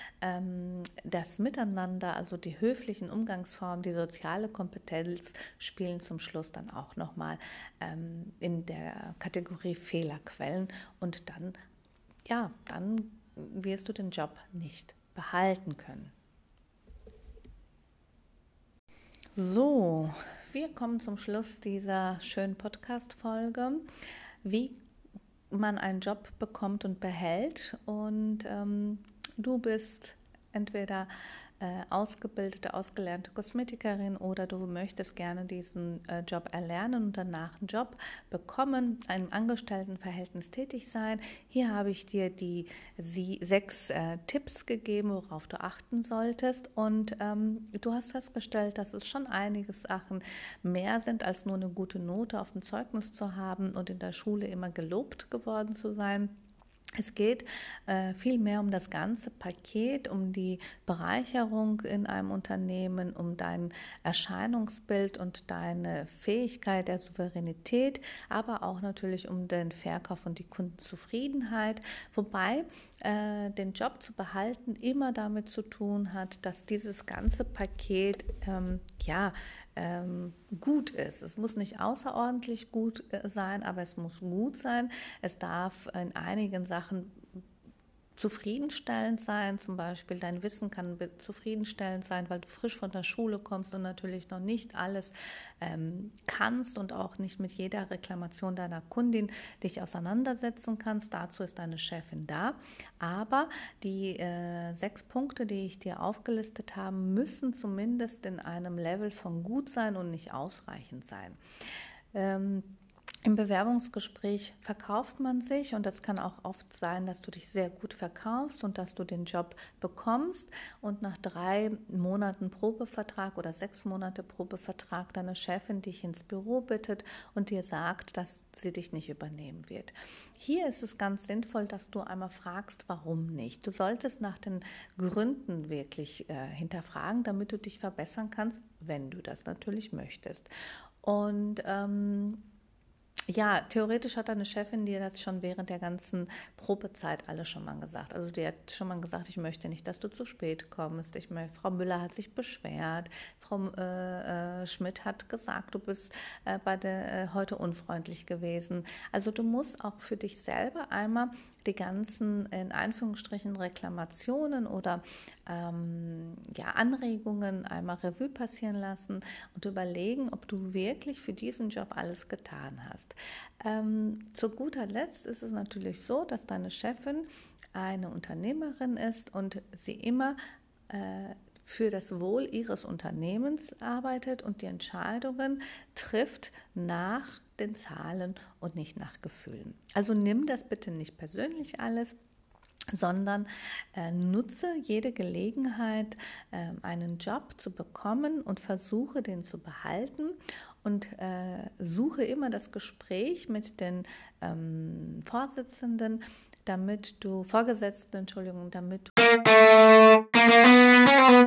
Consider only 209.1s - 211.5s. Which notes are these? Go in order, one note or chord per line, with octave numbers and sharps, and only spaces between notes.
A#3
A3
A#3
A#3
B3
C#4
C4
B3